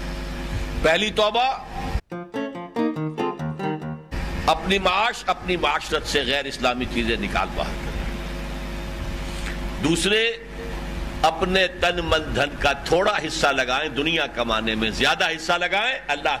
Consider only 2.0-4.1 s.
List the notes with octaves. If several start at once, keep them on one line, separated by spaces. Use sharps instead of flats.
F3
A3 C#4
F3
A#3 D#4
D#3
G#3 C4 F4 A4
D#2
D#3 G3
D#2